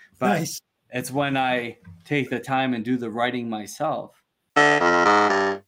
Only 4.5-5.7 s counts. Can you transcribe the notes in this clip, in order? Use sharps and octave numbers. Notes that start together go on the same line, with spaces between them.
D3
F2
G#2
G2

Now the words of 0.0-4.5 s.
But nice. it's when I take the time and do the writing myself